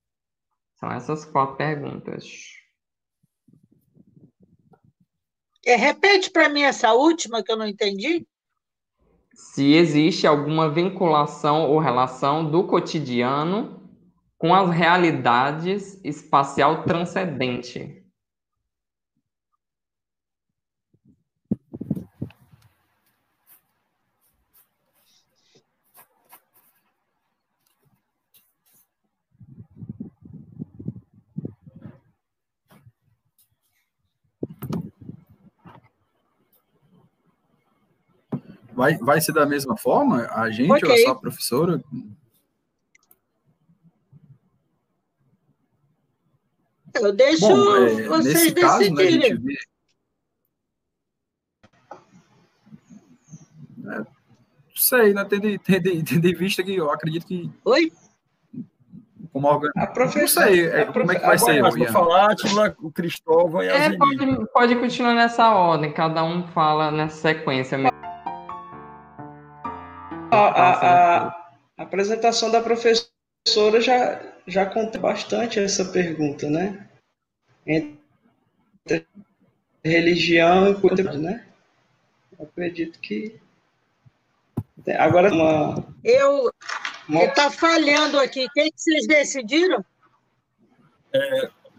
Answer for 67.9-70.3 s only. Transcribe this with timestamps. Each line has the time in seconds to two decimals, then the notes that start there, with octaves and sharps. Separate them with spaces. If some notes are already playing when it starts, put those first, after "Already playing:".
Already playing: D2
68.03 F5 A5
68.26 F3 G5 A#5
68.49 A5 C#6
68.72 D2
69.19 D3
69.64 F2 A#5 D6
70.11 E3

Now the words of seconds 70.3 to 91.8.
a, a, a, apresentação da professora já, já conta bastante essa pergunta, né? Entre religião e cultura, né? Eu acredito que agora uma eu está falhando aqui. O que, que vocês decidiram? É,